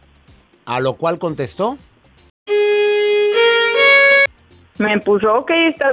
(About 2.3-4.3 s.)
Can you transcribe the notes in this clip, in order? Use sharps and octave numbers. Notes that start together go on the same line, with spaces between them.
G#4
A#4
C#5